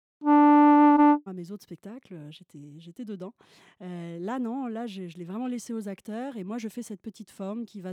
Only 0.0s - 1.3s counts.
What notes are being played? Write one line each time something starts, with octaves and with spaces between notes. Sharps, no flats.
D4
D4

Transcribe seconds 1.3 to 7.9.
à mes autres spectacles, j'étais, dedans. Là, non, là, je, je l'ai vraiment laissé aux acteurs et moi, je fais cette petite forme qui va